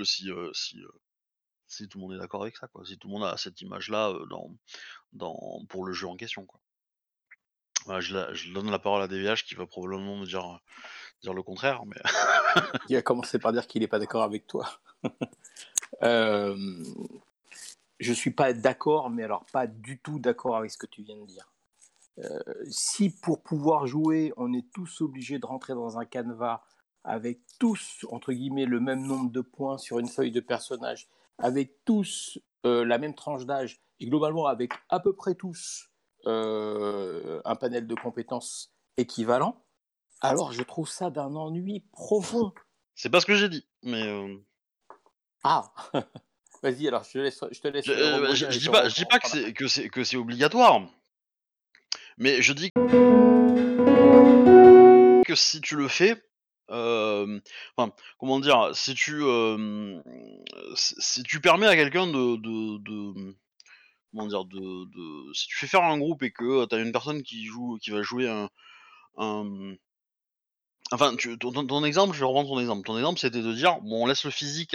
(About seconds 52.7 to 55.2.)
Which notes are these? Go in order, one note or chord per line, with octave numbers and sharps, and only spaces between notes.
B3
B3
A3
B3
C#4
B3
C#4
B3
F#4
F#4